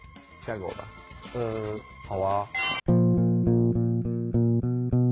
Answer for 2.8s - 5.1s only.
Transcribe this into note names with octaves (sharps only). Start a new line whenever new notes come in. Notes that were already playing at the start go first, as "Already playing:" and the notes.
A#2 F3
A#2
A#2
A#2
A#2
A#2
B2
B2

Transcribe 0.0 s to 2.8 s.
嫁给我吧，呃，好啊，